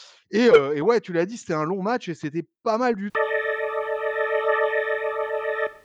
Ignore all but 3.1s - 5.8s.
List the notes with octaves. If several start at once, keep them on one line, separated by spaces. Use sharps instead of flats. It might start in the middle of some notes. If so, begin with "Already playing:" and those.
A4 D5 D#5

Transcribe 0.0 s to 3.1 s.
Et, et ouais, tu l'as dit, c'était un long match et c'était pas mal du